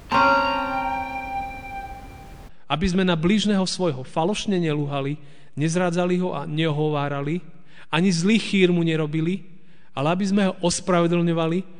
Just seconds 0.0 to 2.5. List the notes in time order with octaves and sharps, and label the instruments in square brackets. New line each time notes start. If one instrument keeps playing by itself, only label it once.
[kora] C4 C#4 [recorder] G5 [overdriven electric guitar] A5 A#5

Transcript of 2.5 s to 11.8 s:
aby sme na blížneho svojho falošne neluhali, nezrádzali ho a neohovárali, ani zlý chýr mu nerobili, ale aby sme ho ospravedlňovali,